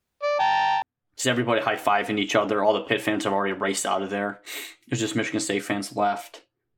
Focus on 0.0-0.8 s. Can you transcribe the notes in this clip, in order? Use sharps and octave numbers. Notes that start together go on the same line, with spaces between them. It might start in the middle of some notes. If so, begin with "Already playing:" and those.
D5
G5 A5 A#5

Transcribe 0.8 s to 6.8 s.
Just everybody high fiving each other. All the pit fans have already raced out of there. It was just Michigan State fans left.